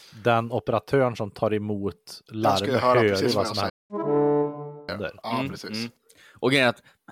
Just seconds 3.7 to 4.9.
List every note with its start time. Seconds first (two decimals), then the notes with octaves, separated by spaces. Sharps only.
3.93 G#3
3.98 E4
4.03 D3